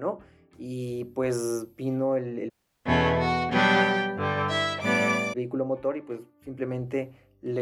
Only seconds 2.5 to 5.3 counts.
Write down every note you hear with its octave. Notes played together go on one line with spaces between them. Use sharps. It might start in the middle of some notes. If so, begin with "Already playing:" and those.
E2 B2 A3 C#4
F#4
B2 F#3 G3 B3 D4 G4
G2 D3 G3
E4 E5
A2 G3 B3 D4 D5 D6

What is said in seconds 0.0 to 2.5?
¿no? y pues vino el,